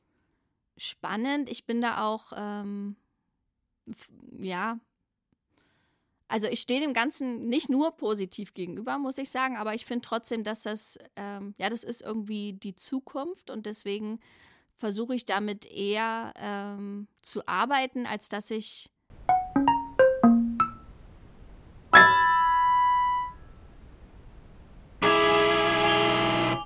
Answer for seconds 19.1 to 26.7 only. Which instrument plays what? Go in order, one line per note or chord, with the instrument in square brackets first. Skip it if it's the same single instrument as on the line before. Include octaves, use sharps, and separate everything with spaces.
[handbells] F#5
C#4
A#5
C5
A#3
E6
[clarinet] B5 [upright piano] E6 G#6 A6
[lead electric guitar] B1 E4 [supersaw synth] G#4 G#6 [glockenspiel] D6 F7
[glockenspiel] G#5 F7 G7